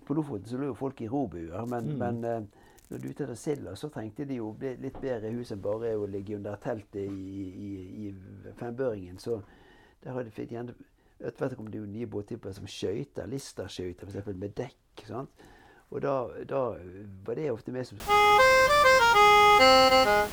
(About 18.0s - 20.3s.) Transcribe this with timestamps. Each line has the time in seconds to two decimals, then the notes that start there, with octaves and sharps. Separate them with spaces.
18.09 G#4
18.38 C5
18.68 D5
18.84 C5
18.99 A#4
19.14 G#4
19.59 C4
19.90 C4
20.05 G#3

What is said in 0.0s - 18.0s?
På Lofoten så lå jo folk i robuer, men, mm. men eh, når du ute etter silda, så trengte de jo litt bedre hus enn bare å ligge under teltet i, i, i fembøringen. Så der har de fikk gjerne Etter hvert kom det jo nye båttyper som skøyter, Lister-skøyter f.eks. med dekk. sant? Og da, da, var det ofte med som